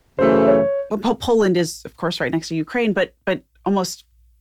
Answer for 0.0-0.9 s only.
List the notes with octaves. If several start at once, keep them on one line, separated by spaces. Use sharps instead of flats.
F#2 C#3 E3 A3 C5
C#5